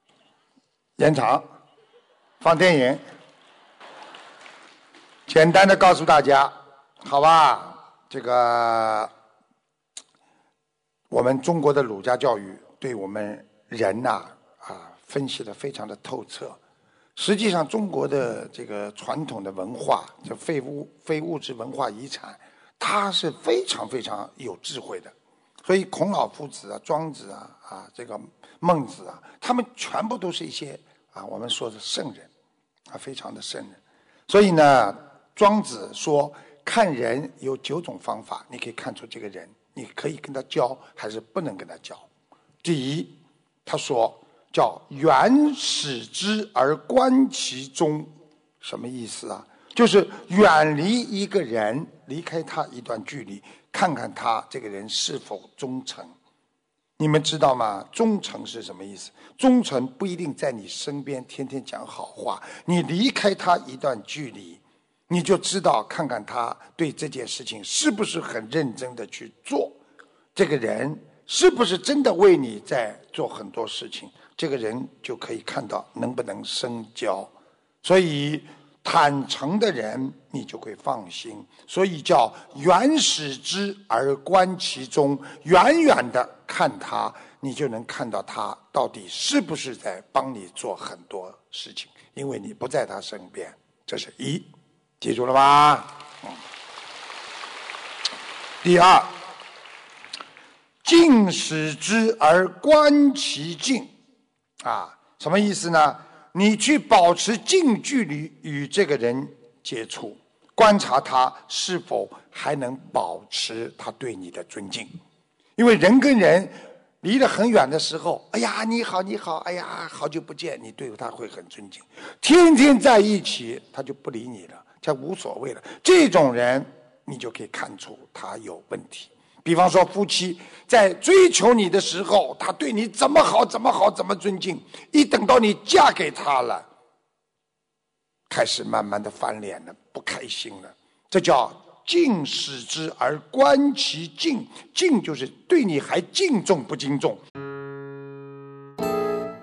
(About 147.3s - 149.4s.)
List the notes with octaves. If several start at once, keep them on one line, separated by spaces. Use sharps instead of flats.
C#3
A#1 G#4 A4 E5 G5 A5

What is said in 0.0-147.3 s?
延长，放电影，简单的告诉大家，好吧？这个我们中国的儒家教育对我们人呐。分析的非常的透彻。实际上，中国的这个传统的文化，这非物非物质文化遗产，它是非常非常有智慧的。所以，孔老夫子啊，庄子啊，啊，这个孟子啊，他们全部都是一些啊，我们说的圣人啊，非常的圣人。所以呢，庄子说，看人有九种方法，你可以看出这个人，你可以跟他交，还是不能跟他交。第一，他说。叫远使之而观其中，什么意思啊？就是远离一个人，离开他一段距离，看看他这个人是否忠诚。你们知道吗？忠诚是什么意思？忠诚不一定在你身边天天讲好话，你离开他一段距离，你就知道看看他对这件事情是不是很认真的去做，这个人是不是真的为你在做很多事情。这个人就可以看到能不能深交，所以坦诚的人你就会放心，所以叫远使之而观其中，远远的看他，你就能看到他到底是不是在帮你做很多事情，因为你不在他身边，这是一，记住了吧？嗯。第二，近使之而观其境。啊，什么意思呢？你去保持近距离与这个人接触，观察他是否还能保持他对你的尊敬。因为人跟人离得很远的时候，哎呀，你好，你好，哎呀，好久不见，你对他会很尊敬。天天在一起，他就不理你了，他无所谓了。这种人，你就可以看出他有问题。比方说，夫妻在追求你的时候，他对你怎么好，怎么好，怎么尊敬；一等到你嫁给他了，开始慢慢的翻脸了，不开心了。这叫敬使之而观其敬，敬就是对你还敬重不敬重。